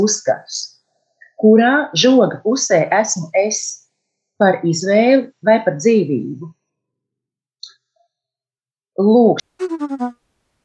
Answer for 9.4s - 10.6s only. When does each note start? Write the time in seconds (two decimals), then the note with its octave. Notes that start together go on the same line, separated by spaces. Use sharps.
9.60 F#4
9.69 E4
9.80 D4
9.89 C#4
9.99 B3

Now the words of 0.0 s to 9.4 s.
uzskatus, kurā žoga pusē esmu es par izvēli vai par dzīvību. Lūk,